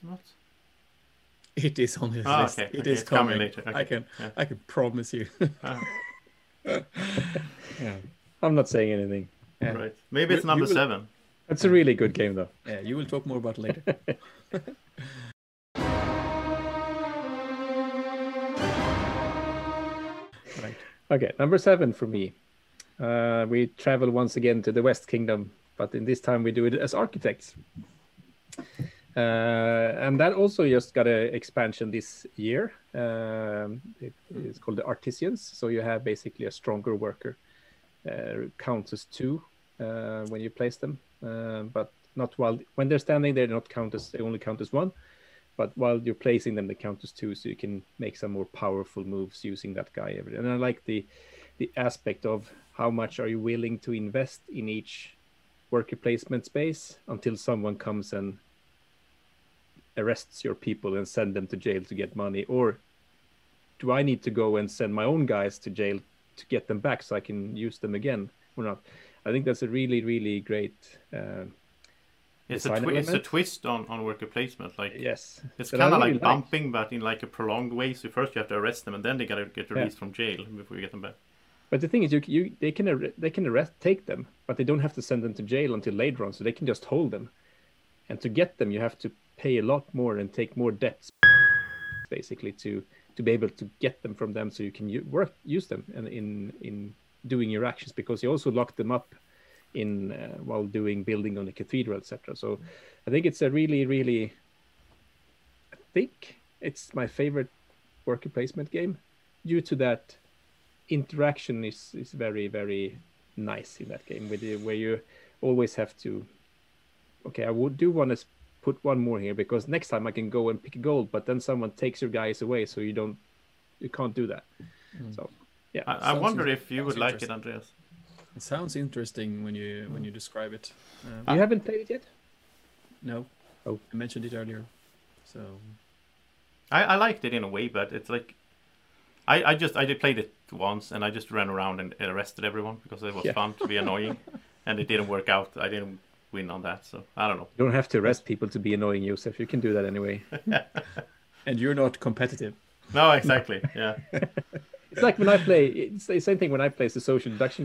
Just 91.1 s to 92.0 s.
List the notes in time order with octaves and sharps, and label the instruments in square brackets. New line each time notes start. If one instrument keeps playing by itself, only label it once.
[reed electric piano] G#6